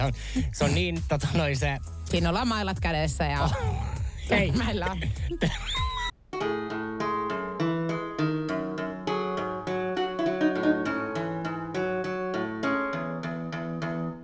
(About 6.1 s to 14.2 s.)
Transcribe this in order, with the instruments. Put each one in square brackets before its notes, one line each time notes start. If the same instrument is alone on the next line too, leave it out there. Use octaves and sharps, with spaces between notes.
[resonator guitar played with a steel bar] F#4
A2 G#4
A2
G#3
F#2
E3
G#3
D#3
F#2
F#2
F#3 G#4
G#2
F#3
F#3 F#4
E4
F#3
D#4
A2
D#4
G#2 C#4
E3
G#2
F#3
F#3
A2
G#3 C#4
E2
E2
E2
E2